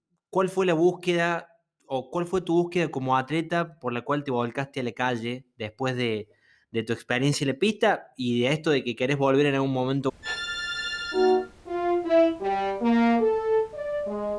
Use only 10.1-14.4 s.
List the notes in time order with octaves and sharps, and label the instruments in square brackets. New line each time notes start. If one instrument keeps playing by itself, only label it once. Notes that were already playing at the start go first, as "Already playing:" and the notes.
[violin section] F6 A6
[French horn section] A#3 D#4 F#4
F4
E4
G3
A#3
A4
D5
G#3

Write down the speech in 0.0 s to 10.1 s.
¿cuál fue la búsqueda o cuál fue tu búsqueda como atleta por la cual te volcaste a la calle después de, tu experiencia en la pista y de esto de que querés volver en algún momento